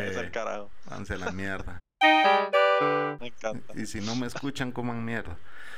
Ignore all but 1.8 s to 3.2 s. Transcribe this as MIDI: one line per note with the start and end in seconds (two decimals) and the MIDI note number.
2.01 2.19 63
2.01 2.37 79
2.23 2.43 55
2.23 2.43 56
2.53 3.09 67
2.53 3.09 71
2.53 2.80 74
2.81 3.12 50